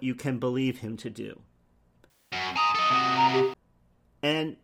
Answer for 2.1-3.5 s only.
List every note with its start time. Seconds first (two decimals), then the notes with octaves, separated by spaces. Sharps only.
2.32 F#2
2.56 G#5 A#5 D#6
2.75 A4 D#5
2.90 C3 F#4
3.16 A#5
3.32 G4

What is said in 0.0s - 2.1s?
you can believe him to do.